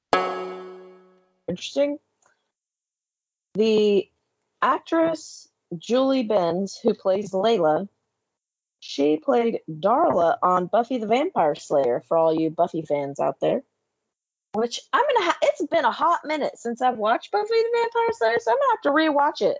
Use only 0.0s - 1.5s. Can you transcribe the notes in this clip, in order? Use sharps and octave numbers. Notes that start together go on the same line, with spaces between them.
F#3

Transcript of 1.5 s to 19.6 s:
interesting. The actress Julie Benz, who plays Layla, she played Darla on Buffy the Vampire Slayer for all you Buffy fans out there. Which I'm gonna. Ha- it's been a hot minute since I've watched Buffy the Vampire Slayer, so I'm gonna have to rewatch it